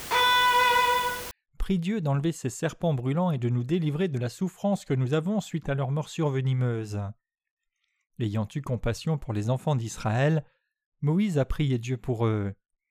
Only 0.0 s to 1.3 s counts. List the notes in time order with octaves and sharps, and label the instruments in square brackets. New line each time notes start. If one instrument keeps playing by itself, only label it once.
[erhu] B4